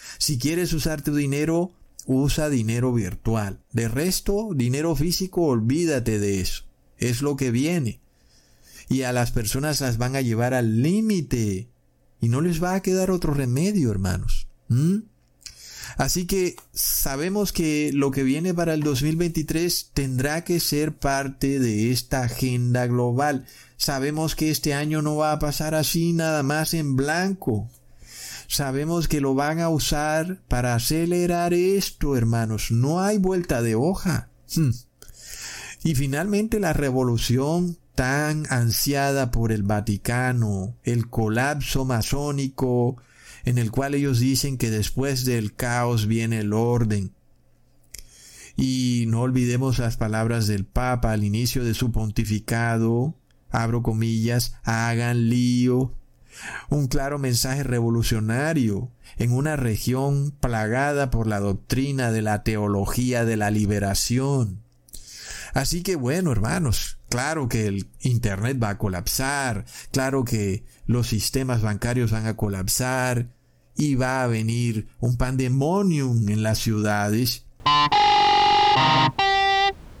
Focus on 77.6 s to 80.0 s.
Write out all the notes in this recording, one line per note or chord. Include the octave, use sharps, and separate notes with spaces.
D3
G4 G#4
C3 D#3
G4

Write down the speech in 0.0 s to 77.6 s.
Si quieres usar tu dinero, usa dinero virtual. De resto, dinero físico, olvídate de eso. Es lo que viene. Y a las personas las van a llevar al límite. Y no les va a quedar otro remedio, hermanos. ¿Mm? Así que sabemos que lo que viene para el 2023 tendrá que ser parte de esta agenda global. Sabemos que este año no va a pasar así nada más en blanco. Sabemos que lo van a usar para acelerar esto, hermanos. No hay vuelta de hoja. Hmm. Y finalmente la revolución tan ansiada por el Vaticano, el colapso masónico, en el cual ellos dicen que después del caos viene el orden. Y no olvidemos las palabras del Papa al inicio de su pontificado, abro comillas, hagan lío. Un claro mensaje revolucionario en una región plagada por la doctrina de la teología de la liberación. Así que bueno, hermanos, claro que el Internet va a colapsar, claro que los sistemas bancarios van a colapsar y va a venir un pandemonium en las ciudades.